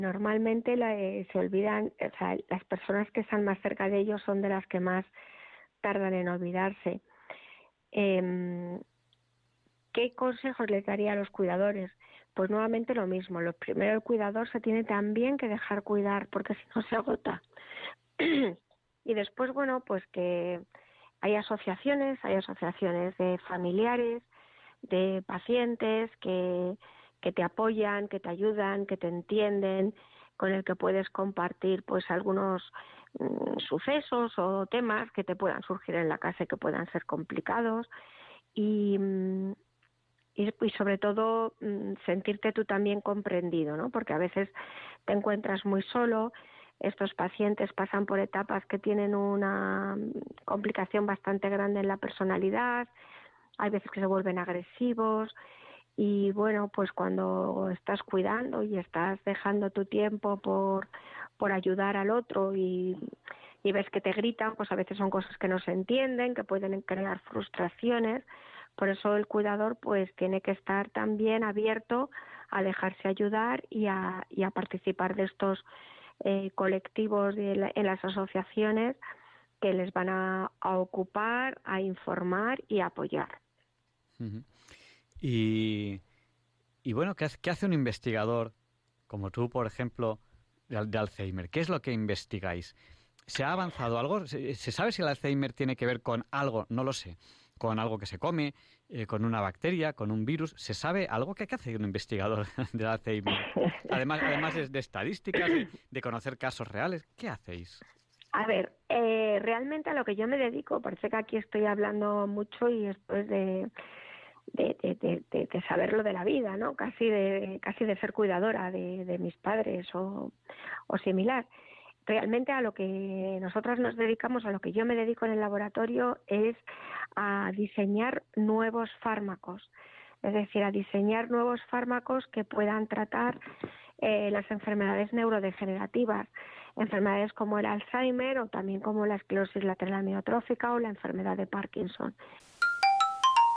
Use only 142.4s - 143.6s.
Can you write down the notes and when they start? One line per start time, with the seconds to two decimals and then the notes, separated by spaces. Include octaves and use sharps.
142.62 F6
142.83 G5
143.00 E6
143.24 C6
143.36 A#5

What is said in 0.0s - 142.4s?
Normalmente la, eh, se olvidan, o sea, las personas que están más cerca de ellos son de las que más tardan en olvidarse. Eh, ¿Qué consejos les daría a los cuidadores? Pues nuevamente lo mismo. Lo primero, el cuidador se tiene también que dejar cuidar porque si no se agota. y después, bueno, pues que hay asociaciones, hay asociaciones de familiares, de pacientes que, que te apoyan, que te ayudan, que te entienden, con el que puedes compartir pues algunos mm, sucesos o temas que te puedan surgir en la casa y que puedan ser complicados y, mm, y, sobre todo mm, sentirte tú también comprendido, ¿no? Porque a veces te encuentras muy solo, estos pacientes pasan por etapas que tienen una complicación bastante grande en la personalidad, hay veces que se vuelven agresivos y bueno, pues cuando estás cuidando y estás dejando tu tiempo por, por ayudar al otro y, y ves que te gritan, pues a veces son cosas que no se entienden, que pueden crear frustraciones. Por eso el cuidador pues tiene que estar también abierto a dejarse ayudar y a, y a participar de estos eh, colectivos en las asociaciones que les van a, ocupar, a informar y a apoyar. Y, y, bueno, ¿qué, hace un investigador como tú, por ejemplo, de, de, Alzheimer? ¿Qué es lo que investigáis? ¿Se ha avanzado algo? ¿Se, sabe si el Alzheimer tiene que ver con algo? No lo sé con algo que se come, eh, con una bacteria, con un virus. ¿Se sabe algo que hace un investigador de Alzheimer? Además, además de, estadísticas, de, conocer casos reales. ¿Qué hacéis? A ver, eh, realmente a lo que yo me dedico, parece que aquí estoy hablando mucho y después de, de, de, saberlo de la vida, ¿no? Casi de, casi de ser cuidadora de, mis padres o, o similar realmente a lo que nosotras nos dedicamos, a lo que yo me dedico en el laboratorio, es a diseñar nuevos fármacos, es decir, a diseñar nuevos fármacos que puedan tratar eh, las enfermedades neurodegenerativas, enfermedades como el Alzheimer o también como la esclerosis lateral amiotrófica o la enfermedad de Parkinson.